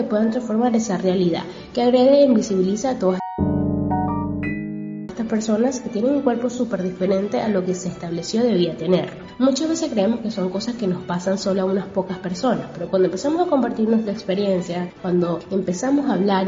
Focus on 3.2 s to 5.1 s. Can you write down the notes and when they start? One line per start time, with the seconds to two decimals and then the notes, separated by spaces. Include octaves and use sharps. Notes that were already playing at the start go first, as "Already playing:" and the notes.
Already playing: F#5 A#5
3.38 F#1 F#2 D3 G#3 D4
3.90 F#5 A#5
4.08 A#5 D6
4.43 D#3 G#3 B6 D#7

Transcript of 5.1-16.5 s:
estas personas que tienen un cuerpo súper diferente a lo que se estableció debía tener. Muchas veces creemos que son cosas que nos pasan solo a unas pocas personas, pero cuando empezamos a compartir nuestra experiencia, cuando empezamos a hablar